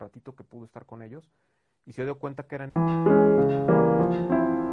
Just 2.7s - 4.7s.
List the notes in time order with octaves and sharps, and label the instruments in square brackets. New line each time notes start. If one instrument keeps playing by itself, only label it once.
[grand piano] E3
G#3 C#4
C#3
E3 G3 A#3
F3
C4 E4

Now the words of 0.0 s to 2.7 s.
ratito que pudo estar con ellos y se dio cuenta que eran